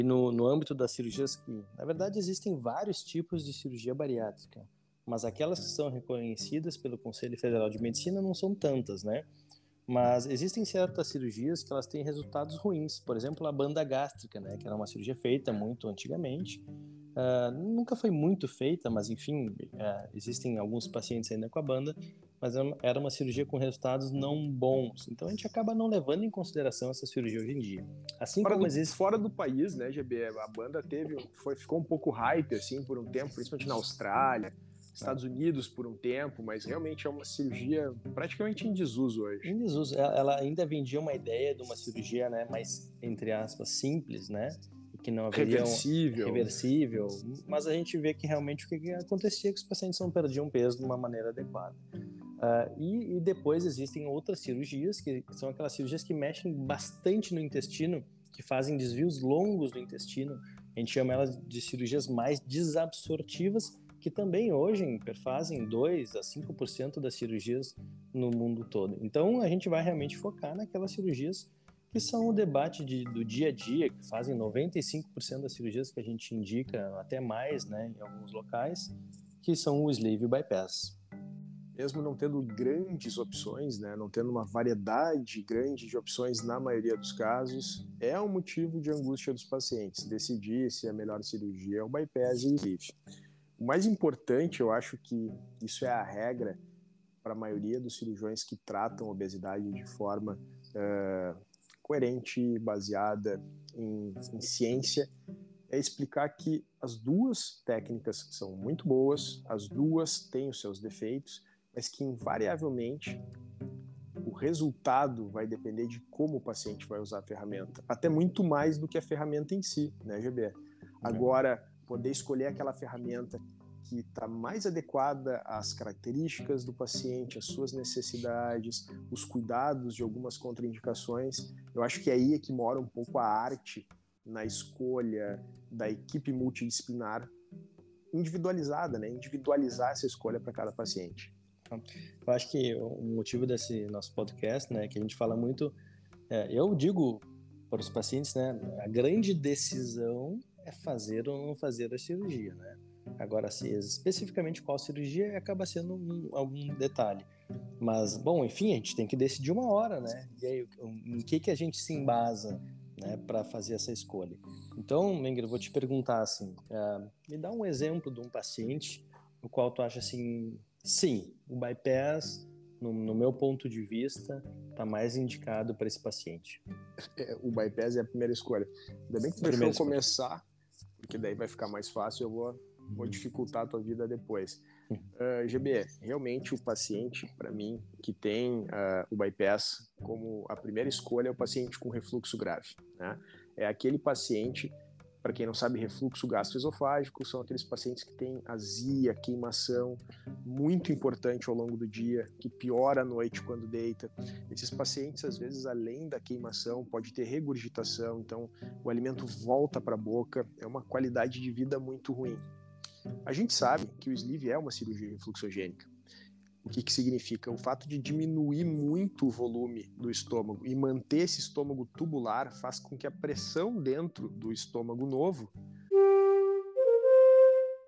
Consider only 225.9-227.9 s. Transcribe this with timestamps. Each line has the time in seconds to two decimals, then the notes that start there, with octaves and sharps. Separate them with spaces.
225.91 G4
226.76 C5
226.86 A#4
227.02 C5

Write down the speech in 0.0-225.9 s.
no, no âmbito das cirurgias que, na verdade, existem vários tipos de cirurgia bariátrica, mas aquelas que são reconhecidas pelo Conselho Federal de Medicina não são tantas, né? Mas existem certas cirurgias que elas têm resultados ruins, por exemplo, a banda gástrica, né, que era uma cirurgia feita muito antigamente, Uh, nunca foi muito feita, mas enfim, uh, existem alguns pacientes ainda com a banda, mas é era uma cirurgia com resultados não bons. Então a gente acaba não levando em consideração essa cirurgia hoje em dia. Assim fora como do, existe fora do país, né, GB, a banda teve, foi, ficou um pouco hype assim por um tempo, principalmente na Austrália. Estados Unidos por um tempo, mas realmente é uma cirurgia praticamente em desuso hoje. Em desuso. Ela, ela ainda vendia uma ideia de uma cirurgia, né, mais entre aspas simples, né, que não haveria reversível. Um reversível, mas a gente vê que realmente o que, acontecia é que os pacientes não perdiam peso de uma maneira adequada. Uh, e, e, depois existem outras cirurgias, que são aquelas cirurgias que mexem bastante no intestino, que fazem desvios longos do intestino. A gente chama elas de cirurgias mais desabsortivas, que também hoje fazem 2 a 5% das cirurgias no mundo todo. Então a gente vai realmente focar naquelas cirurgias que são o debate de, do dia a dia, que fazem 95% das cirurgias que a gente indica, até mais, né, em alguns locais, que são o sleeve bypass. Mesmo não tendo grandes opções, né, não tendo uma variedade grande de opções na maioria dos casos, é um motivo de angústia dos pacientes decidir se a melhor cirurgia é o bypass e o sleeve. O mais importante, eu acho que isso é a regra para a maioria dos cirurgiões que tratam obesidade de forma uh, coerente, baseada em, em ciência, é explicar que as duas técnicas são muito boas, as duas têm os seus defeitos, mas que invariavelmente o resultado vai depender de como o paciente vai usar a ferramenta, até muito mais do que a ferramenta em si, né, GB? Agora, poder escolher aquela ferramenta que está mais adequada às características do paciente, às suas necessidades, os cuidados de algumas contraindicações. Eu acho que aí é que mora um pouco a arte na escolha da equipe multidisciplinar individualizada, né? Individualizar essa escolha para cada paciente. Eu acho que o motivo desse nosso podcast, né, que a gente fala muito, é, eu digo para os pacientes, né, a grande decisão é fazer ou não fazer a cirurgia, né? Agora, se especificamente qual cirurgia acaba sendo um, algum detalhe. Mas, bom, enfim, a gente tem que decidir uma hora, né? E aí, em que, que a gente se embasa né, para fazer essa escolha? Então, Menger, eu vou te perguntar assim: uh, me dá um exemplo de um paciente no qual tu acha assim, sim, o bypass, no, no meu ponto de vista, está mais indicado para esse paciente. É, o bypass é a primeira escolha. Ainda bem que tu deixou começar, porque daí vai ficar mais fácil. Eu vou vou dificultar a tua vida depois. Uh, ah, GB, realmente o paciente, para mim, que tem uh, o bypass como a primeira escolha é o paciente com refluxo grave. Né? É aquele paciente, para quem não sabe, refluxo gastroesofágico são aqueles pacientes que têm azia, queimação, muito importante ao longo do dia, que piora à noite quando deita. Esses pacientes, às vezes, além da queimação, pode ter regurgitação, então o alimento volta para a boca, é uma qualidade de vida muito ruim. A gente sabe que o sleeve é uma cirurgia refluxogênica. O que, que significa? O fato de diminuir muito o volume do estômago e manter esse estômago tubular faz com que a pressão dentro do estômago novo